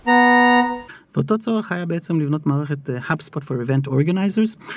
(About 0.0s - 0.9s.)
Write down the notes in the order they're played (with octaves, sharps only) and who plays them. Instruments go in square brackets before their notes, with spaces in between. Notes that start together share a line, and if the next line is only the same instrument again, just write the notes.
[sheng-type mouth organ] B3 A#5